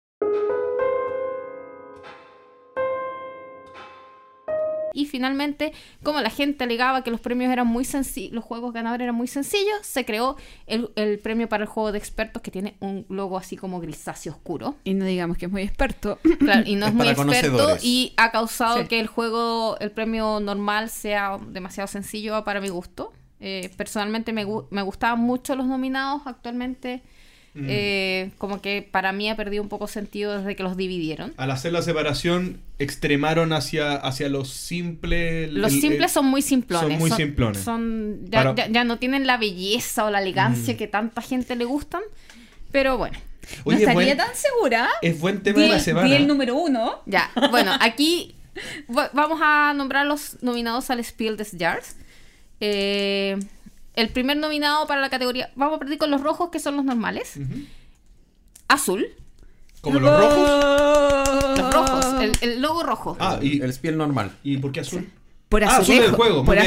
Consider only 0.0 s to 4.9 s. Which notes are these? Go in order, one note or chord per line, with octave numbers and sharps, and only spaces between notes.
G#4
B4
C5
C5
C5
D#5